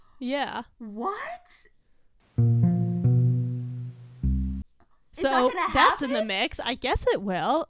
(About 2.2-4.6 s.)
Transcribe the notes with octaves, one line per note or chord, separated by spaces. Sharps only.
A#2
F3
B2
C2